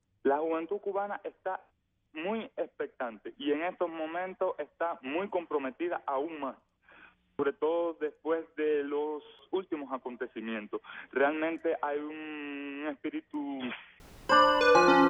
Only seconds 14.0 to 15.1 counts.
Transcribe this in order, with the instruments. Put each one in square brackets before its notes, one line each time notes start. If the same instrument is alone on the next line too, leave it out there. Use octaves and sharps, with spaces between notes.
[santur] D4 C5 [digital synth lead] B5
[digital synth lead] B4
[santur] F3 [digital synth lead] G#5
[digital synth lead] C#4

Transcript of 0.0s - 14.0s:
La juventud cubana está muy expectante y en estos momentos está muy comprometida aún más sobre todo después de los últimos acontecimientos. Realmente hay un espíritu